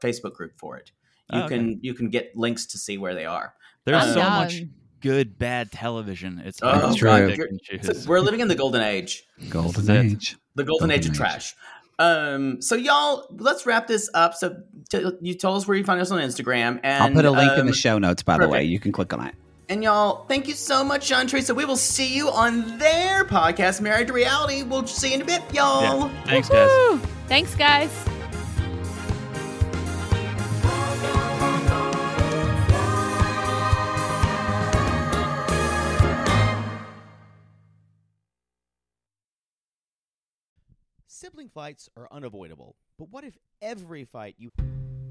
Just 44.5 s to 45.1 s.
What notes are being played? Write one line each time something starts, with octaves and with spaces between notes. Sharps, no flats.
C3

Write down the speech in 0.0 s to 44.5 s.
Facebook group for it. You Oh, okay. can you can get links to see where they are. There's I'm so down. much good bad television. It's Oh, hard That's to true. pick You're- and So we're living in the golden age. Golden age. The golden age of age. trash. Um, so y'all, let's wrap this up. So t- you told us where you find us on Instagram, and I'll put a link in um, the show notes. By the way, you can click on it. And y'all, thank you so much, John Teresa. We will see you on their podcast, Married to Reality. We'll see you in a bit, y'all. Yeah. Thanks, guys. Thanks, guys. Sibling fights are unavoidable, but what if every fight you